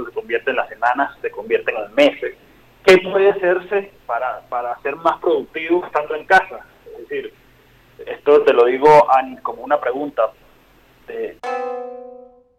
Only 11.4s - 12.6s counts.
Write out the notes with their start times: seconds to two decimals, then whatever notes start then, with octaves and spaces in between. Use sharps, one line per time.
11.43 B3 C4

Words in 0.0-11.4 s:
se convierte en las semanas, se convierte en meses, ¿Qué puede hacerse para, para ser más productivo estando en casa? Es decir, esto te lo digo como una pregunta